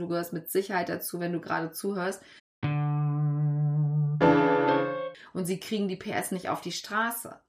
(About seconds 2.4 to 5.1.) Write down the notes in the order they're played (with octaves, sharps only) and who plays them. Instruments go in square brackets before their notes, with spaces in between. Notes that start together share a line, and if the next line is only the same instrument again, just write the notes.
[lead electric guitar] D3
[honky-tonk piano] C#3 E3 D4
[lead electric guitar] C5 C#5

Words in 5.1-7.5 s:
Und sie kriegen die PS nicht auf die Straße.